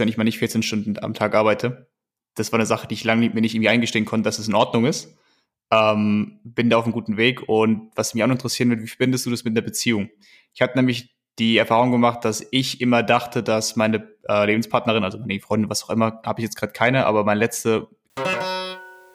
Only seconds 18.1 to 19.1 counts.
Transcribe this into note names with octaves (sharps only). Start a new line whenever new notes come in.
C3
F#3
A#2
F#3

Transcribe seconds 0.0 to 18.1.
wenn ich mal nicht 14 Stunden am Tag arbeite das war eine Sache, die ich lange mir nicht irgendwie eingestehen konnte, dass es in Ordnung ist. Ähm, bin da auf einem guten Weg und was mich auch noch interessieren wird, wie verbindest du das mit der Beziehung? Ich hatte nämlich die Erfahrung gemacht, dass ich immer dachte, dass meine äh, Lebenspartnerin, also meine Freundin, was auch immer, habe ich jetzt gerade keine, aber mein letzte